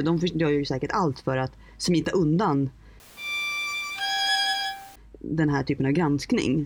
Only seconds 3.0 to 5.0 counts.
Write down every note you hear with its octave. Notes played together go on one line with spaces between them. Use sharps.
D6
G5 G#6